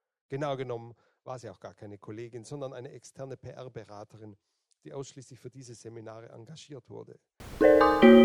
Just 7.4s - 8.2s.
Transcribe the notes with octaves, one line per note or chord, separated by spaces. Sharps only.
D#4 A4 A#4 C5 D5
G#5 C6 D6 D#6 G6
A#3 F#4 C#5 B6 D7 G7